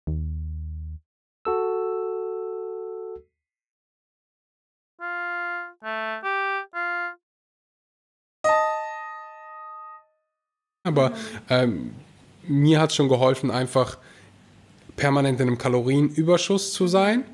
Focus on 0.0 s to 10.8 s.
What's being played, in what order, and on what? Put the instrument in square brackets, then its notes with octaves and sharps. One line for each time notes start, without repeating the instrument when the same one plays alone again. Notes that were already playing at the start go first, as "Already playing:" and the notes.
[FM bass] D#2
[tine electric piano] F#4 A4 E6
[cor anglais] F4
A3
G4
F4
[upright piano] D#5 A5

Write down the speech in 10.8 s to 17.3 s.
aber mhm. ähm, mir hat schon geholfen, einfach permanent in einem Kalorienüberschuss zu sein.